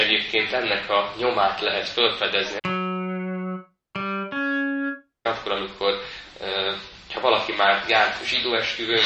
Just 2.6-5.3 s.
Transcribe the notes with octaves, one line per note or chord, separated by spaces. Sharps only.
F#3
G3
C#4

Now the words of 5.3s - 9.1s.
akkor, amikor ha valaki már járt zsidó esküvőn,